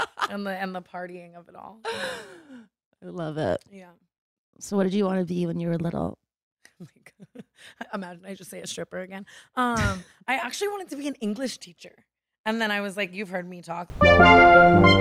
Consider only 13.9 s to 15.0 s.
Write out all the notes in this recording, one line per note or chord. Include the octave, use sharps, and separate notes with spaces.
F2 D5
F3 F5
F3
F3
G2
C6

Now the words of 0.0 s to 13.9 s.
and the and the partying of it all. I love it. Yeah. So, what did you want to be when you were little? Like, imagine I just say a stripper again. Um, I actually wanted to be an English teacher. And then I was like, you've heard me talk.